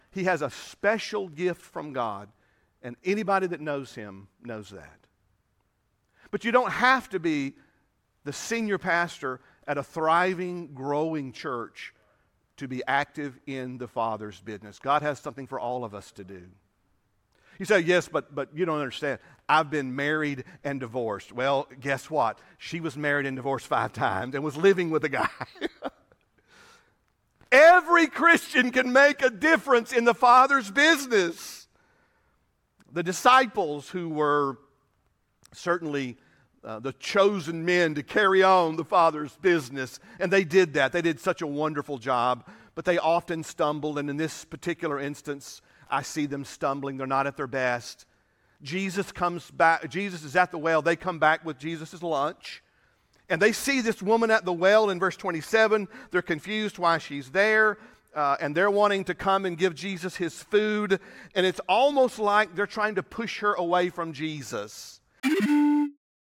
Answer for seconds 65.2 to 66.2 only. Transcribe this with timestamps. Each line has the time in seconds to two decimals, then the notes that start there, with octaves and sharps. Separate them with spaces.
65.24 C4
65.30 D#4
65.35 G4
65.41 G#3
65.47 D4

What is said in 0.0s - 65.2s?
he has a special gift from God, and anybody that knows him knows that. But you don't have to be the senior pastor at a thriving, growing church to be active in the Father's business. God has something for all of us to do. You say, yes, but, but you don't understand. I've been married and divorced. Well, guess what? She was married and divorced five times and was living with a guy. Every Christian can make a difference in the Father's business. The disciples, who were certainly uh, the chosen men to carry on the Father's business, and they did that. They did such a wonderful job, but they often stumbled, and in this particular instance, I see them stumbling. They're not at their best. Jesus comes back, Jesus is at the well. They come back with Jesus' lunch. And they see this woman at the well in verse 27. They're confused why she's there. Uh, and they're wanting to come and give Jesus his food. And it's almost like they're trying to push her away from Jesus.